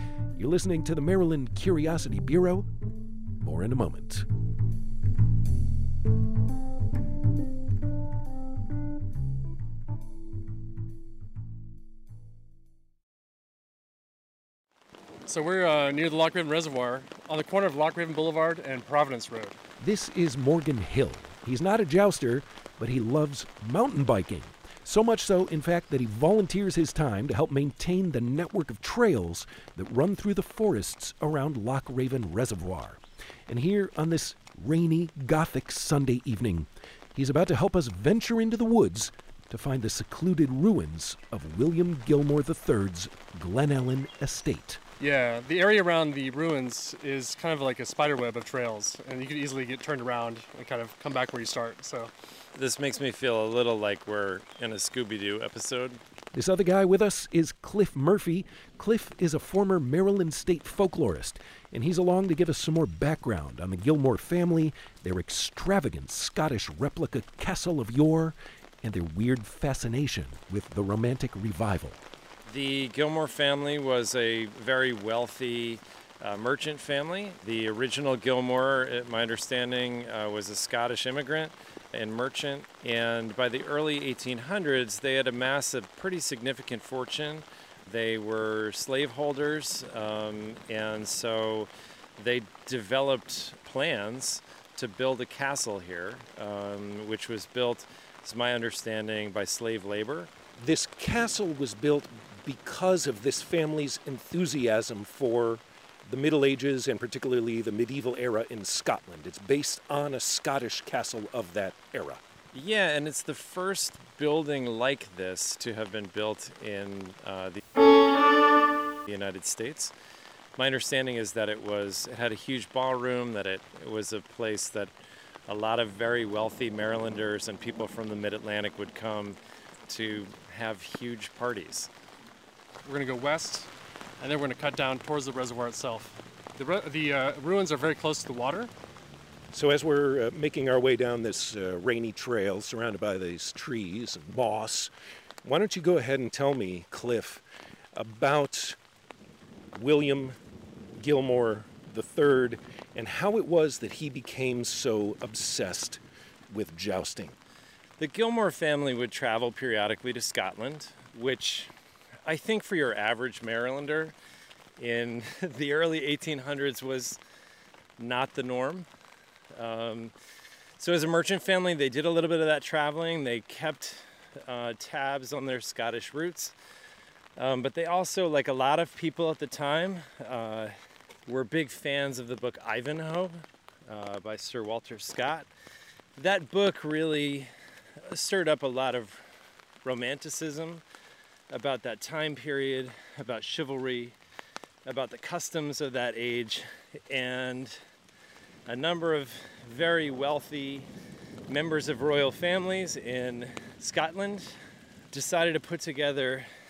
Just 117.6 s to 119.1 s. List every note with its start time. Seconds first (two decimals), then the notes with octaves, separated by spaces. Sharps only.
117.77 C#4 A4
118.17 D4